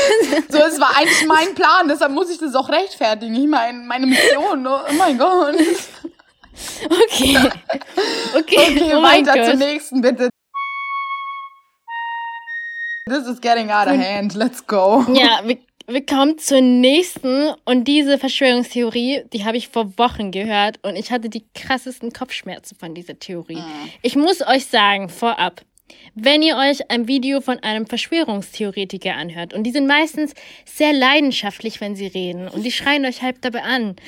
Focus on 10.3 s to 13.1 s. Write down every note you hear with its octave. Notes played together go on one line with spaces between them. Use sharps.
C#6
A#5
A#6